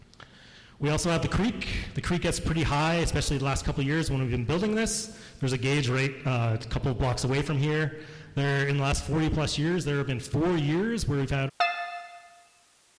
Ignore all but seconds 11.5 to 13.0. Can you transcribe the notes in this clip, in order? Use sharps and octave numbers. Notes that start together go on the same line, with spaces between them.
F5 D#6 A6 C7 E7